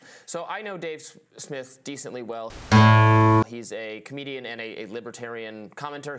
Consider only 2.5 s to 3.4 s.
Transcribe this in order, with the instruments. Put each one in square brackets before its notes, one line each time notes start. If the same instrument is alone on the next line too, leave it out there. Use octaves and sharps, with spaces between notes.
[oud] A2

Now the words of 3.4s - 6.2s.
He's a comedian and a, a libertarian commenter.